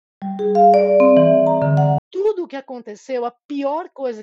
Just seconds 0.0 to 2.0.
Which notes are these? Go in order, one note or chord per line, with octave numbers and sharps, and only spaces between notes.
G3
G#4
F5
D5
C4
E3
A#5
D3
F#5